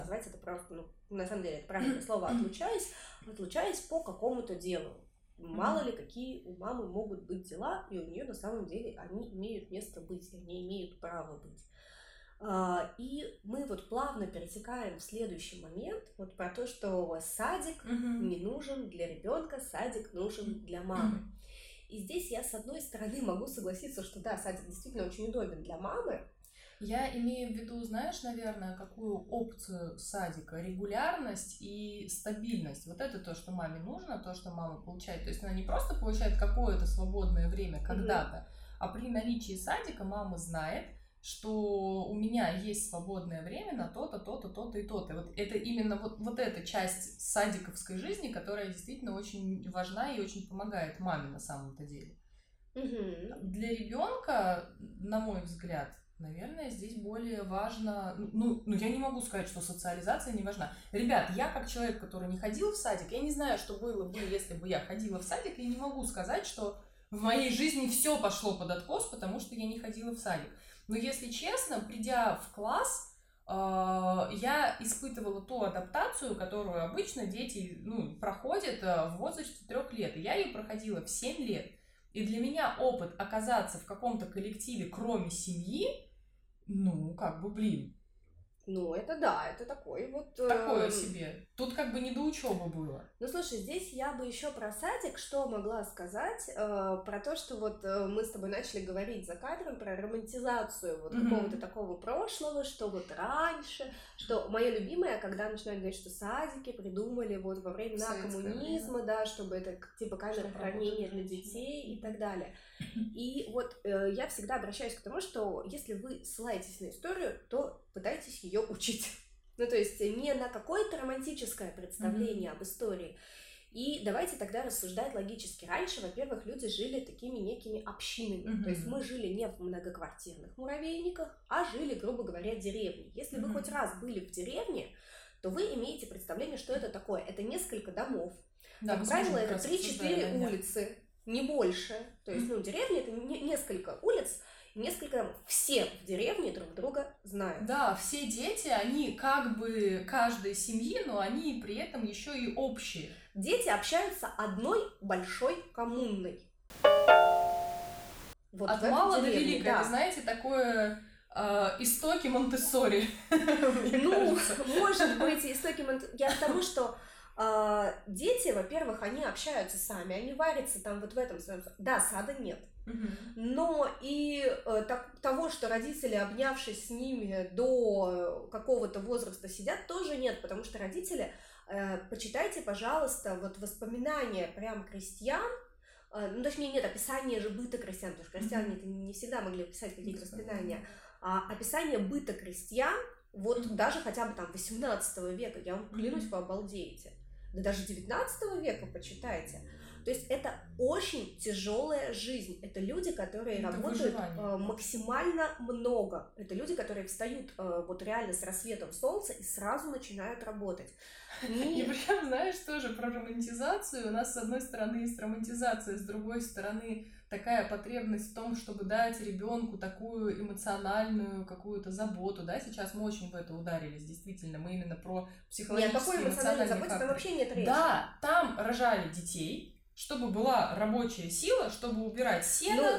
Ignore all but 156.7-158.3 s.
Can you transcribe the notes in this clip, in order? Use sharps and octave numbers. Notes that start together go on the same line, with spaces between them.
G#3 C#5 D5
F#3 A4 D#5 F5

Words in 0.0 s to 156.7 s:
называть это просто, ну, на самом деле, это правильное слово отлучаюсь, отлучаюсь по какому-то делу. Мало ли, какие у мамы могут быть дела, и у нее на самом деле они имеют место быть, они имеют право быть. А, и мы вот плавно перетекаем в следующий момент, вот про то, что садик угу. не нужен для ребенка, садик нужен для мамы. И здесь я, с одной стороны, могу согласиться, что да, садик действительно очень удобен для мамы. Я имею в виду, знаешь, наверное, какую опцию садика? Регулярность и стабильность. Вот это то, что маме нужно, то, что мама получает. То есть она не просто получает какое-то свободное время когда-то, угу. а при наличии садика мама знает, что у меня есть свободное время на то-то, то-то, то-то и то-то. Вот это именно вот, вот эта часть садиковской жизни, которая действительно очень важна и очень помогает маме на самом-то деле. Угу. Для ребенка, на мой взгляд, наверное, здесь более важно. Ну, ну, я не могу сказать, что социализация не важна. Ребят, я как человек, который не ходил в садик, я не знаю, что было бы, если бы я ходила в садик, я не могу сказать, что в моей жизни все пошло под откос, потому что я не ходила в садик. Но если честно, придя в класс, э, я испытывала ту адаптацию, которую обычно дети ну, проходят э, в возрасте трех лет. Я ее проходила в 7 лет. И для меня опыт оказаться в каком-то коллективе, кроме семьи, ну, как бы, блин, Ну, это да, это такой вот... Такое э... себе. Тут как бы не до учебы было. Ну, слушай, здесь я бы еще про садик что могла сказать? Э, про то, что вот э, мы с тобой начали говорить за кадром про романтизацию вот mm-hmm. какого-то такого прошлого, что вот раньше, что мое любимое, когда начинают говорить, что садики придумали вот во времена Советское коммунизма, время. да, чтобы это типа камера хранения для детей и так далее. И вот э, я всегда обращаюсь к тому, что если вы ссылаетесь на историю, то пытайтесь ее учить. Ну, то есть не на какое-то романтическое представление mm-hmm. об истории. И давайте тогда рассуждать логически. Раньше, во-первых, люди жили такими некими общинами. Mm-hmm. То есть мы жили не в многоквартирных муравейниках, а жили, грубо говоря, в деревне. Если mm-hmm. вы хоть раз были в деревне, то вы имеете представление, что это такое. Это несколько домов. Да, как правило, это 3-4 улицы, не больше. То есть, ну, деревня это не, несколько улиц, несколько все в деревне друг друга знают. Да, все дети, они как бы каждой семьи, но они при этом еще и общие. Дети общаются одной большой коммунной.